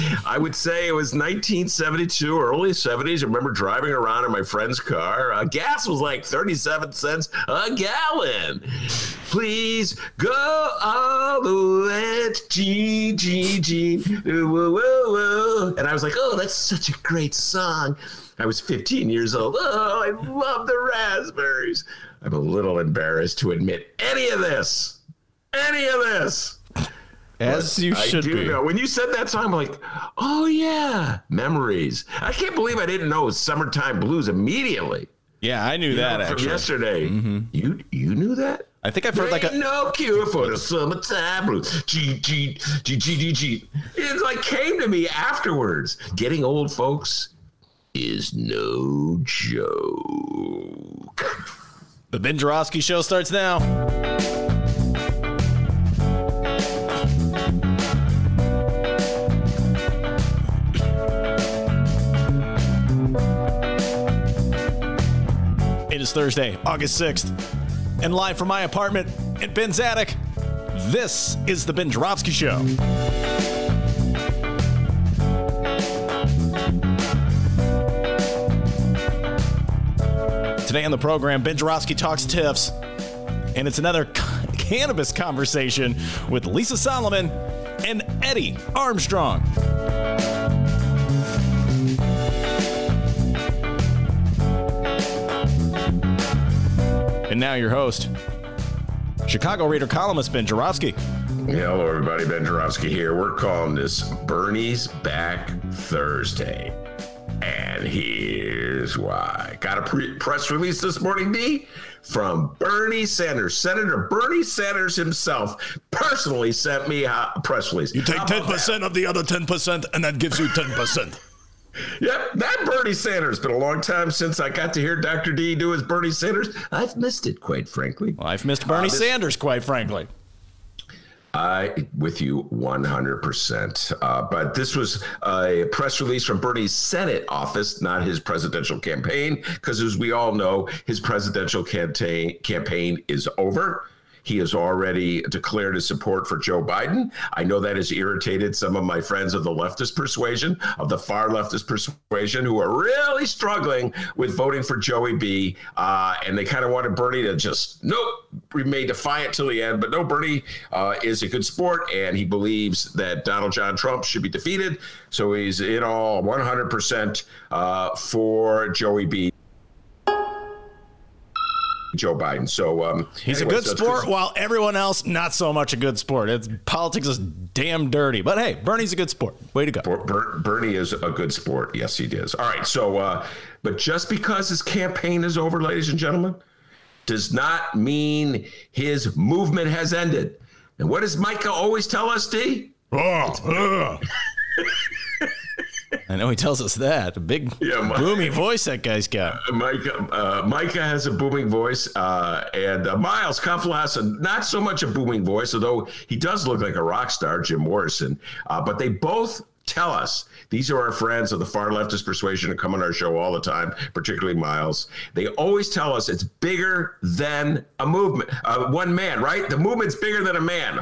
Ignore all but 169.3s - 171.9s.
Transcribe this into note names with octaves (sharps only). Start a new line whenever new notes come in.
G#4
E6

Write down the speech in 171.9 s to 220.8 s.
Joe Biden. So um, He's anyway, a good so sport, while everyone else not so much a good sport. It's politics is damn dirty, but hey, Bernie's a good sport. Way to go! Ber- Ber- Bernie is a good sport. Yes, he is. All right. So, uh, but just because his campaign is over, ladies and gentlemen, does not mean his movement has ended. And what does Micah always tell us, D? Oh, I know he tells us that. A big, Yeah, my- boomy voice that guy's got. Micah, uh, Micah has a booming voice, uh, and uh, Miles Kampf not so much a booming voice, although he does look like a rock star, Jim Morrison. Uh, but they both tell us these are our friends of the far leftist persuasion who come on our show all the time, particularly Miles. They always tell us it's bigger than a movement, uh, one man, right? The movement's bigger than a man.